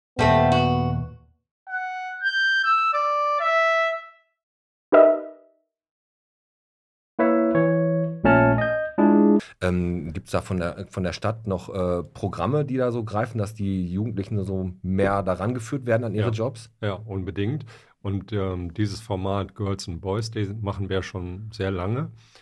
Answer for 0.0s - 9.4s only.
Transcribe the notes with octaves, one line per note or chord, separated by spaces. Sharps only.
D#2 A#2 G3 A3 B3 C4
F#4
F#5
G6
E6
D5
E5
D#4 G4 A#4 B4 D#5 E5
A#3 E4 B4 C#5 E5
E3 C#5
A#1 A#2 A3 C#4 A5 F6
D#5 G6
G#3 D4 E4 F4 G#4